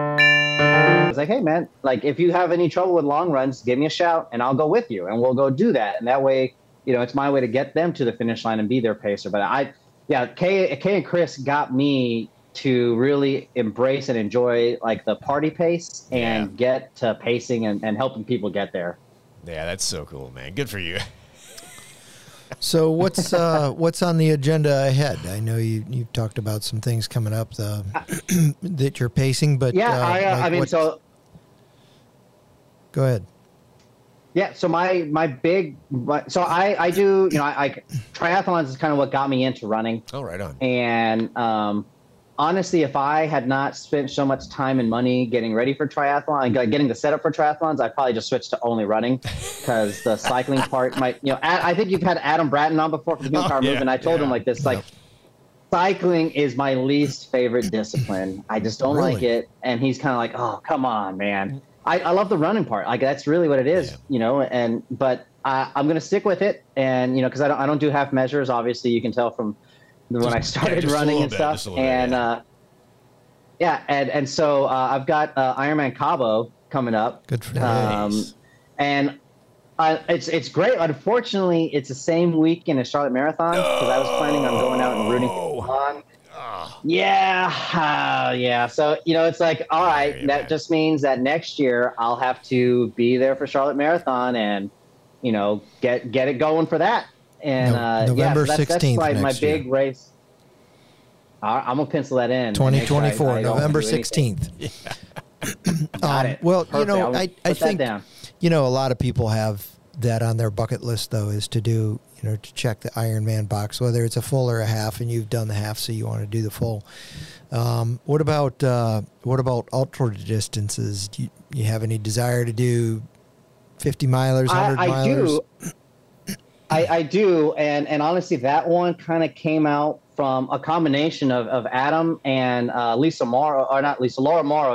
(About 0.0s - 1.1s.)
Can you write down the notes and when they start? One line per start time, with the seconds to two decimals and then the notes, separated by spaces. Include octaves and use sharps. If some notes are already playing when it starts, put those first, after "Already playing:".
Already playing: D3
0.18 A6 D7 F7
0.59 D3
0.73 D#3
0.87 F3